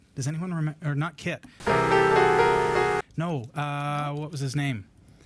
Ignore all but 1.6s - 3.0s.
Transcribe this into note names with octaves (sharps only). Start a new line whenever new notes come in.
C2 C3 E3 G#4 A#4
G4 A4
A4
F#4 G#4
G#4 A#4
F#4 G#4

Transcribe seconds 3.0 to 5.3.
No. Uh, what was his name?